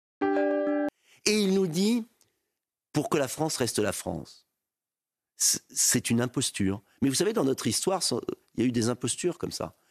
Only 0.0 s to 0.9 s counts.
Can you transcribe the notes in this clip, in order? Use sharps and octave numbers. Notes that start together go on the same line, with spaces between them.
D4 G4
D5
D5
D4